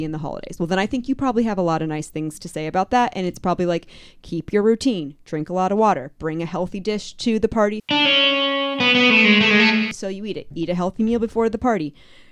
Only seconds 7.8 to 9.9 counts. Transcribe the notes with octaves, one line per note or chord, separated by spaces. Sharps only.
D4
C#4
B3
B3
A3
G#3
A3
G#3
A3